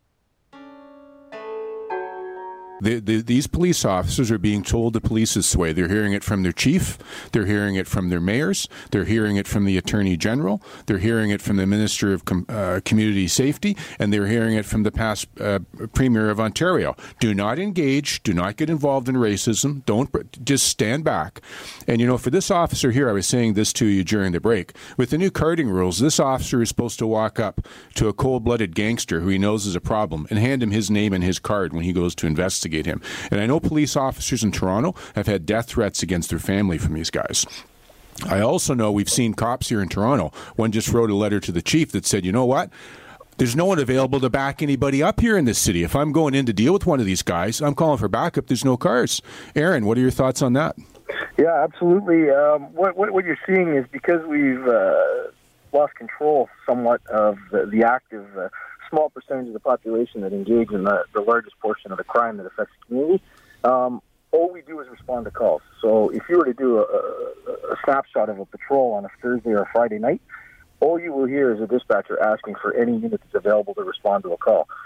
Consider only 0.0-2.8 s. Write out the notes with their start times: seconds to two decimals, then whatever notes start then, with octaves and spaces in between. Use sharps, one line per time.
0.53 C#4 D4
1.32 A3 G#4 B4 E5
1.90 F#3 F#4 C#5 F#5 G5 A5
2.36 A#5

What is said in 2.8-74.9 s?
The, the, these police officers are being told to police this way. They're hearing it from their chief, they're hearing it from their mayors, they're hearing it from the attorney general, they're hearing it from the minister of Com- uh, community safety, and they're hearing it from the past uh, premier of Ontario. Do not engage. Do not get involved in racism. Don't just stand back. And you know, for this officer here, I was saying this to you during the break. With the new carding this officer is supposed to walk up to a cold-blooded gangster who he knows is a problem and hand him his name and his card when he goes to investigate him. And I know police officers in Toronto have had death threats against their family from these guys. I also know we've seen cops here in Toronto. One just wrote a letter to the chief that said, you know what? There's no one available to back anybody up here in this city. If I'm going in to deal with one of these guys, I'm calling for backup. There's no cars. Aaron, what are your thoughts on that? Yeah, absolutely. Um, what, what what you're seeing is because we've uh, lost control somewhat of the, the active uh, small percentage of the population that engage in the, the largest portion of the crime that affects the community. Um, all we do is respond to calls. So if you were to do a, a, a snapshot of a patrol on a Thursday or a Friday night, all you will hear is a dispatcher asking for any unit that's available to respond to a call.